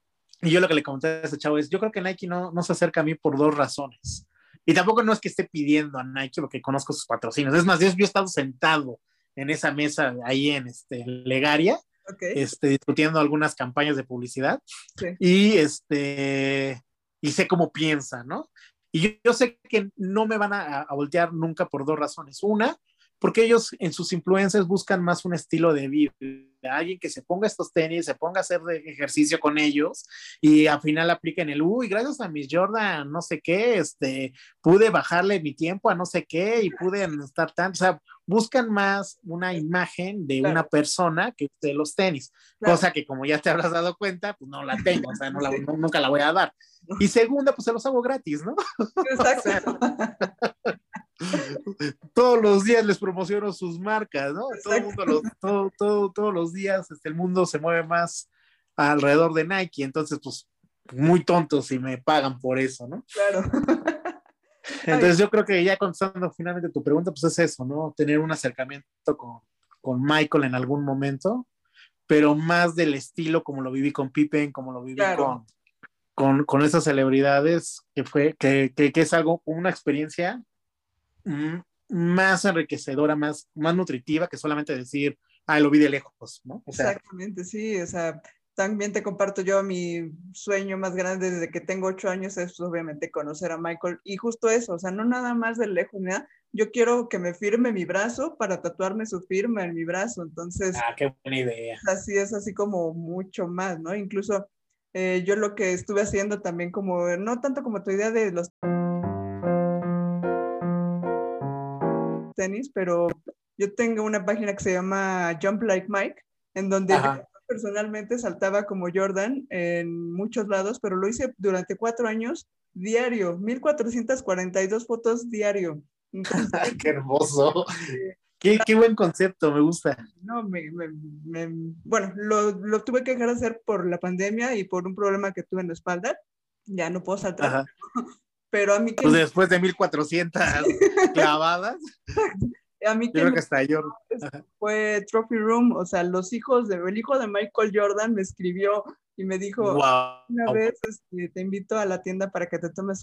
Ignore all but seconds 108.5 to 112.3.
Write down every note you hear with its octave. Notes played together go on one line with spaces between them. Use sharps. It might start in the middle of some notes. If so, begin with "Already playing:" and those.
F3 C4 F4 C5
G2
F3 C4 F4 C5
F3
C4 F4 A#4
F3
C4 F4 A#4
C#3
E3 A#3 C#4 G4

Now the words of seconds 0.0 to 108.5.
y yo lo que le comenté a ese chavo es, yo creo que Nike no, no se acerca a mí por dos razones. Y tampoco no es que esté pidiendo a Nike porque conozco sus patrocinios. Es más, yo, he estado sentado en esa mesa ahí en este, Legaria, este, discutiendo algunas campañas de publicidad. Y, este, y sé cómo piensa, ¿no? Y yo, sé que no me van a, a, voltear nunca por dos razones. Una, porque ellos en sus influencias buscan más un estilo de vida, alguien que se ponga estos tenis, se ponga a hacer de ejercicio con ellos y al final apliquen el, uy, gracias a mis Jordan, no sé qué, este, pude bajarle mi tiempo a no sé qué y pude estar tan, o sea, buscan más una imagen de una persona que de los tenis, cosa que como ya te habrás dado cuenta, pues no la tengo, o sea, no la, nunca la voy a dar. Y segunda, pues se los hago gratis, ¿no? Exacto. todos los días les promociono sus marcas, ¿no? Todo el mundo, todo, todos los días este, el mundo se mueve más alrededor de Nike, entonces, pues, muy tontos si me pagan por eso, ¿no? Claro. Entonces yo creo que ya contestando finalmente tu pregunta, pues es eso, ¿no? Tener un acercamiento con, con Michael en algún momento, pero más del estilo como lo viví con Pippen, como lo viví con, con, con, esas celebridades, que fue, que, que, que, es algo, una experiencia más enriquecedora, más, más nutritiva que solamente decir, ah, lo vi de lejos, ¿no? Exactamente, sí, o sea, también te comparto yo mi sueño más grande desde que tengo ocho años es obviamente conocer a Michael y justo eso, o sea, no nada más de lejos, ¿no? yo quiero que me firme mi brazo para tatuarme su firma en mi brazo, entonces... Ah, qué buena idea. Así es, así como mucho más, ¿no? Incluso eh, yo lo que estuve haciendo también como, no tanto como tu idea de los